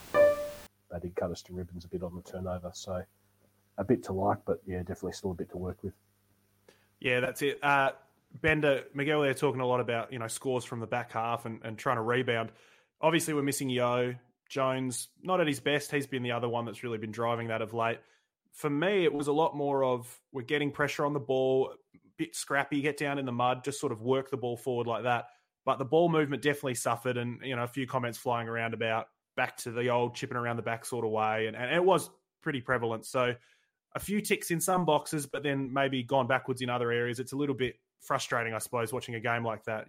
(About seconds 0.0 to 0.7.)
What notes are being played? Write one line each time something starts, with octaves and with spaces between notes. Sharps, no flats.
D5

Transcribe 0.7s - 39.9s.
they did cut us to ribbons a bit on the turnover, so a bit to like, but yeah, definitely still a bit to work with. Yeah, that's it. Uh, Bender, Miguel, they're talking a lot about you know scores from the back half and, and trying to rebound. Obviously, we're missing Yo Jones, not at his best. He's been the other one that's really been driving that of late. For me, it was a lot more of we're getting pressure on the ball, bit scrappy, get down in the mud, just sort of work the ball forward like that. But the ball movement definitely suffered, and you know a few comments flying around about back to the old chipping around the back sort of way, and, and it was pretty prevalent. So a few ticks in some boxes, but then maybe gone backwards in other areas. It's a little bit frustrating, I suppose, watching a game like that.